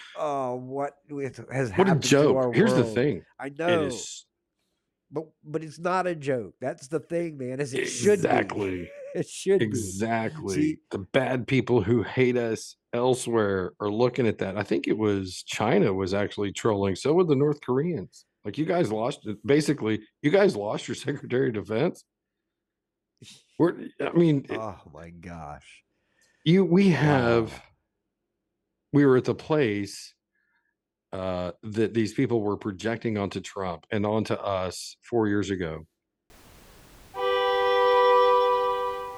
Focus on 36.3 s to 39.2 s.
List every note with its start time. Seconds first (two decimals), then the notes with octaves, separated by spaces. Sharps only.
37.16 G4 B4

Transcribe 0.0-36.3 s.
Oh, what has What a happened to our joke. Here's the thing. I know. is But but it's not a joke. That's the thing, man. Is it should exactly. be. It should Exactly. See- the bad people who hate us elsewhere are looking at that. I think it was China was actually trolling. So would the North Koreans. Like you guys lost. Basically, you guys lost your Secretary of Defense. We're I mean. Oh my gosh. you we have Wow. we were at the place uh that these people were projecting onto Trump and onto us four years ago.